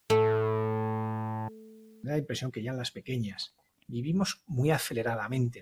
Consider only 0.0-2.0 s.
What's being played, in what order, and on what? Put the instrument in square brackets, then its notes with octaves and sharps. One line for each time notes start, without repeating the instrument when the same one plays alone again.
[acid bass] A2 [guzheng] A3